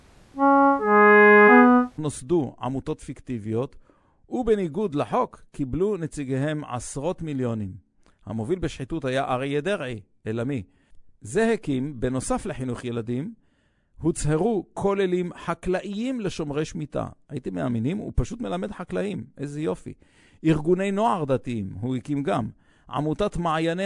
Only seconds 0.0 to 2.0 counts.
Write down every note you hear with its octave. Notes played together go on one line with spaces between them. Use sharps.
C#4
G#3 G#4
B3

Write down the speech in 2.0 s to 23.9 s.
נוסדו עמותות פיקטיביות, ובניגוד לחוק קיבלו נציגיהם עשרות מיליונים. המוביל בשחיתות היה אריה דרעי, אלא מי? זה הקים, בנוסף לחינוך ילדים, הוצהרו כוללים חקלאיים לשומרי שמיטה. הייתם מאמינים? הוא פשוט מלמד חקלאים, איזה יופי. ארגוני נוער דתיים, הוא הקים גם. עמותת מעייני